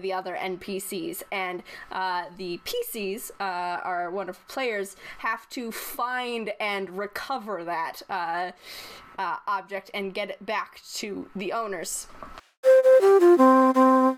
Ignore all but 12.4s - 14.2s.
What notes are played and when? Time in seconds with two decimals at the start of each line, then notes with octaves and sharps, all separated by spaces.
12.65 C5
12.83 C5
13.01 G4
13.20 F4
13.38 C4
13.75 C4